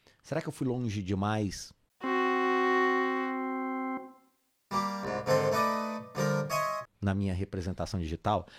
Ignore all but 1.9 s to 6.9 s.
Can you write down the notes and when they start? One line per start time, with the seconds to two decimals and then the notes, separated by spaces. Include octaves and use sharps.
2.04 C4 F#4
4.71 G3 A#3 G4
5.03 C2 G#2
5.26 G#2 D3 D#3 C4 A4 C6
5.52 A3 D#4 B4 D5 D#5
6.15 D3 F3 G3 A#4
6.50 C#5 D#5 E5 G#5 C6 C#6